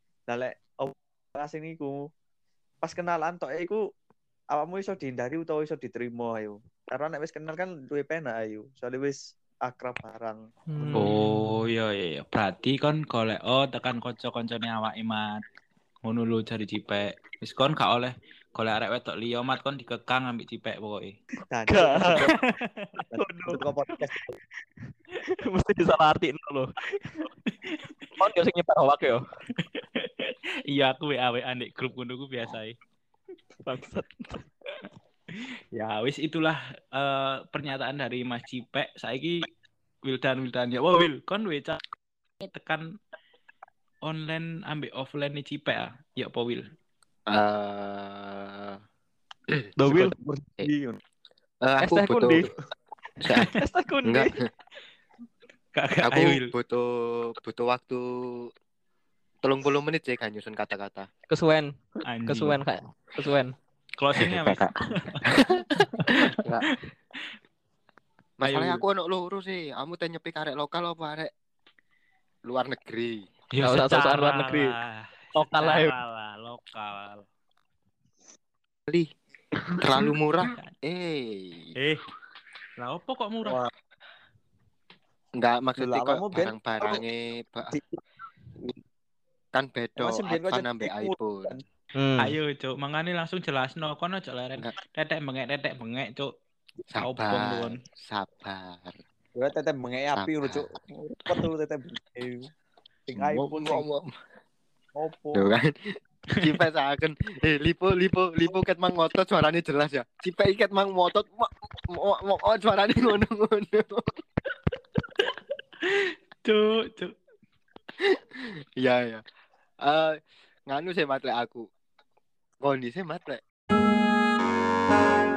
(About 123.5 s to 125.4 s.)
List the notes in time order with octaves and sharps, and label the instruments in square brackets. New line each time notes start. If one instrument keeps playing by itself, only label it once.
[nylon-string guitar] G#3 [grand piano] A#3 E6 [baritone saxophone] G#4
[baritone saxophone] F#2
[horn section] G#3 G#5 [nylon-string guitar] C#4